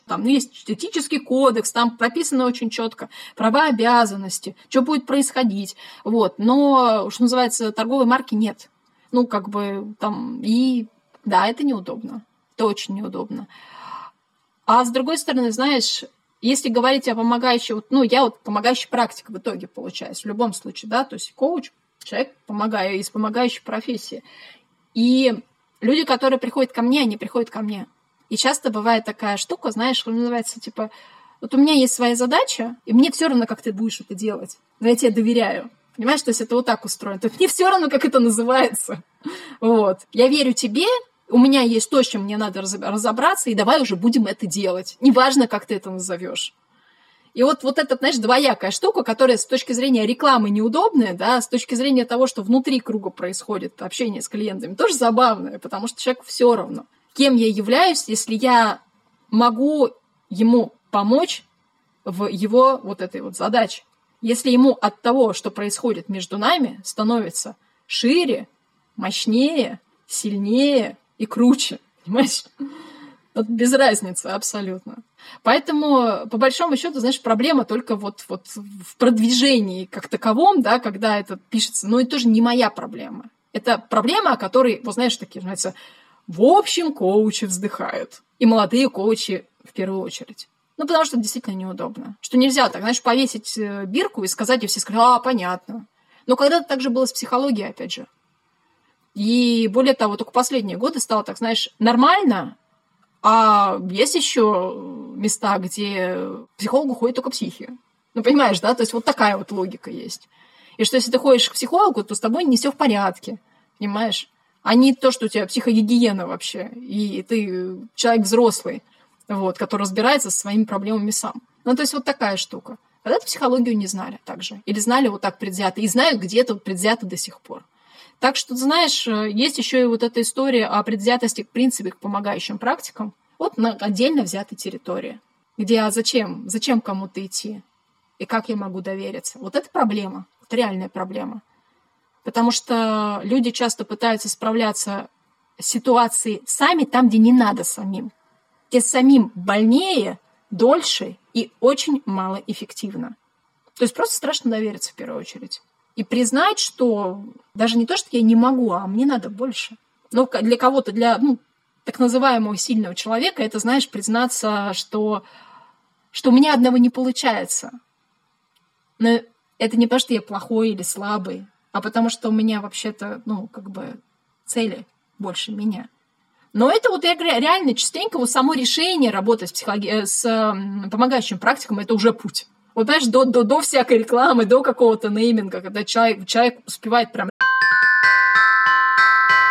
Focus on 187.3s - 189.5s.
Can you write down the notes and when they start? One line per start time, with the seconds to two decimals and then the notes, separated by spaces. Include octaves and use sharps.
187.41 C6 G6
187.62 A6
187.71 F#6
187.82 A6
188.03 C6 G6 B6
188.35 E6 G6 A6
188.66 C6 A6
188.98 E6 G6 B6
189.29 C6 G6 B6